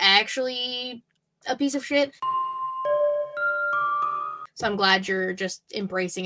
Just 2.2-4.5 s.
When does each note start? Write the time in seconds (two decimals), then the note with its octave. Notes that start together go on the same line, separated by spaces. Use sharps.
2.22 C6
2.85 D5
3.37 F6
3.73 D6
4.02 D#6